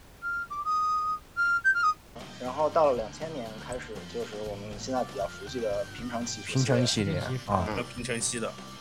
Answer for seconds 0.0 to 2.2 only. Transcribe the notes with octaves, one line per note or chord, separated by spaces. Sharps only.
F6
D6
D#6
F6
G6
F6
D#6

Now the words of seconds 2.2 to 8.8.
呃，然后到了两千年开始，就是我们现在比较熟悉的平成骑士平成系列啊，那平成系的，